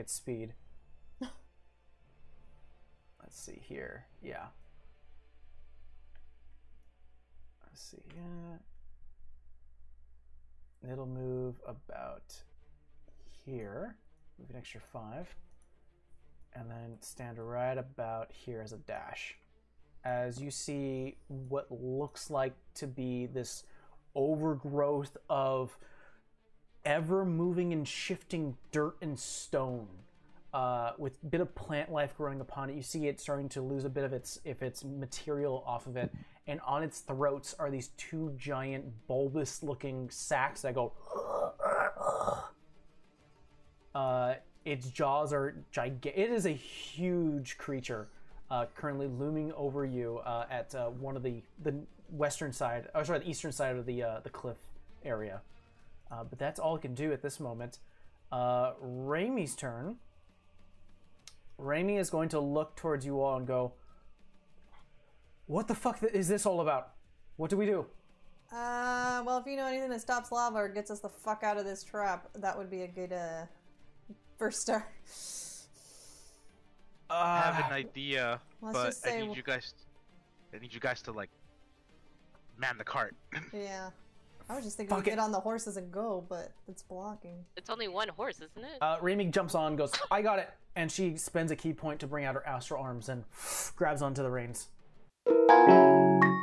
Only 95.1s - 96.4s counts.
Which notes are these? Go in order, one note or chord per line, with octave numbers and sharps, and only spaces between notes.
E4 A#4 B4
B3 F4 G#5 A#5 G#6
C#3 F#3 E4
C#6 A#6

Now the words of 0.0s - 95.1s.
its speed. Let's see here. Yeah. Let's see. Yeah. It'll move about here. Move an extra five. And then stand right about here as a dash. As you see what looks like to be this overgrowth of ever moving and shifting dirt and stone uh, with a bit of plant life growing upon it. You see it starting to lose a bit of its if its material off of it, and on its throats are these two giant bulbous-looking sacs that go. Uh, its jaws are gigantic. It is a huge creature, uh, currently looming over you uh, at uh, one of the the western side, or sorry, the eastern side of the uh, the cliff area. Uh, but that's all it can do at this moment. Uh, Raimi's turn. Raimi is going to look towards you all and go, "What the fuck is this all about? What do we do?" Uh, well, if you know anything that stops lava or gets us the fuck out of this trap, that would be a good uh first start. I have an idea, but just I say- need you guys. I need you guys to like man the cart. Yeah. I was just thinking Fuck we it. get on the horses and go, but it's blocking. It's only one horse, isn't it? Uh, Raimi jumps on, goes, "I got it," and she spends a ki point to bring out her astral arms and grabs onto the reins.